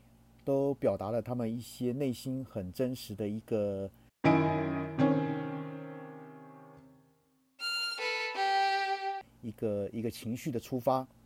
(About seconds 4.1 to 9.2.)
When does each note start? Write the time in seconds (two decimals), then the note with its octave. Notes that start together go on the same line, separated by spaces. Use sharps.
4.24 F#2 D#3 E4 D#5 G#5 D7
4.98 C3 D#3 C4 C#4
7.61 F6
7.99 A4 B4
8.36 G4